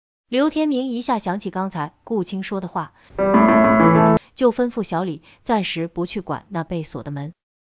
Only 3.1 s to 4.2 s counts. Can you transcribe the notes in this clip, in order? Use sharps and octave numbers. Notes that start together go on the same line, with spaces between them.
G3
A2
A2
A2
E3
A3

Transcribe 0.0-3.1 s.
刘天明一下想起刚才顾青说的话，